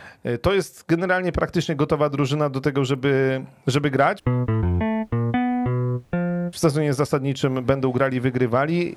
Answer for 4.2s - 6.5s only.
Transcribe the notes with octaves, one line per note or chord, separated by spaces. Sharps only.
B2
A2
F2
A3
A#2
B3
B2
F3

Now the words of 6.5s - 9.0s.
W sezonie zasadniczym będą grali, wygrywali.